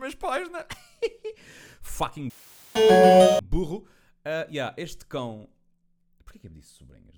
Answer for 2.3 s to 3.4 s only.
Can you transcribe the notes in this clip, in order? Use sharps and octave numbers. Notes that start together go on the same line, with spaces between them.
A3
F#3
F#3
D#5